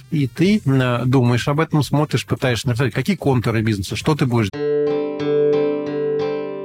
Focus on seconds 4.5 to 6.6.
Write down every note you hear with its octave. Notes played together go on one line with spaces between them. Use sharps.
D3
G3 C4
D3
G3 C4
D3
G3 C4